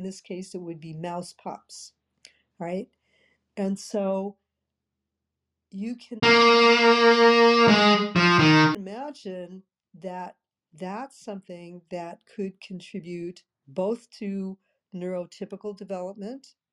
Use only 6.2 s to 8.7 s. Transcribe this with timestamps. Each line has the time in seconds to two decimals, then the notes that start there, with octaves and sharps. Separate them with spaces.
6.23 A#3
7.68 G#3
8.16 F3
8.39 D#3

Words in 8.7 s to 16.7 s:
imagine that that's something that could contribute both to neurotypical development